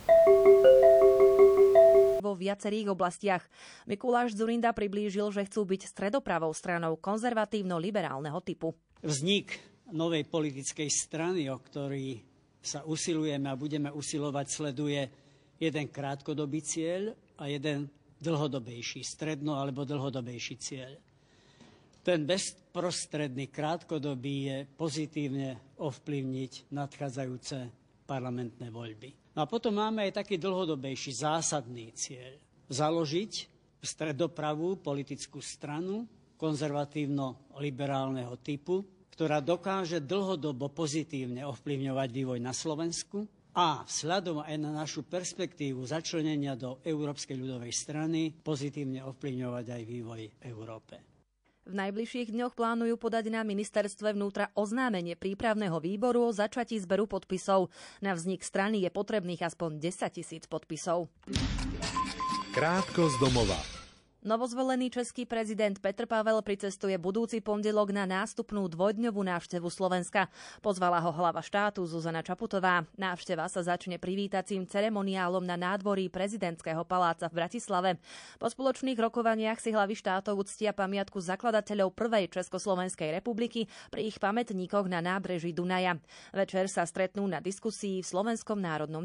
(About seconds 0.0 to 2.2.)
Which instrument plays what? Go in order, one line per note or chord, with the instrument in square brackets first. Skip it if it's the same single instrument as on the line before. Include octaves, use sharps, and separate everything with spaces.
[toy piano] E5
G4
G4
C5
E5
G4
G4
G4
G4
E5
G4